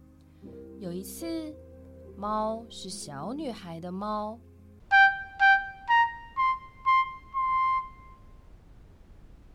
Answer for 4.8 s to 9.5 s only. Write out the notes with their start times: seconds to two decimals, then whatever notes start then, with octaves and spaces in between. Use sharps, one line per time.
4.92 G5
5.41 G5
5.90 A#5
6.38 C6
6.87 C6
7.35 C6